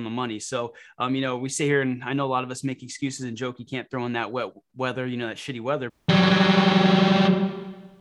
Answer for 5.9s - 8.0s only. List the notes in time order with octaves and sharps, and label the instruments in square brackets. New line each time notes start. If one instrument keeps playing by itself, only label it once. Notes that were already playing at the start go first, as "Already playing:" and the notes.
[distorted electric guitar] F#3 G3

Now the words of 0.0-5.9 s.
the money. So, um, you know, we sit here, and I know a lot of us make excuses and joke he can't throw in that wet weather, you know, that shitty weather,